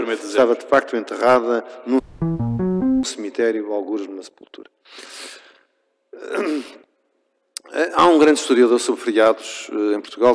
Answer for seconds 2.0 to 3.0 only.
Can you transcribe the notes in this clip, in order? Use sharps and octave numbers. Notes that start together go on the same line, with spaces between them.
E3
A#2
F#3
C4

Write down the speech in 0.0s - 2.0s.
de estava de facto enterrada num